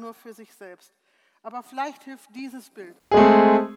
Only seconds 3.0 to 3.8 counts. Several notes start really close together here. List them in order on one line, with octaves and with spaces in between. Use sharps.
G#4 G#3 A3 C4